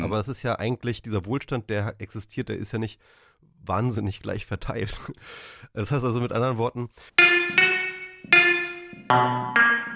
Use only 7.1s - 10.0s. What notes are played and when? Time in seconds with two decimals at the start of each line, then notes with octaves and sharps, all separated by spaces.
7.19 F4
7.58 F#4
8.33 F4
9.10 B2
9.56 A#3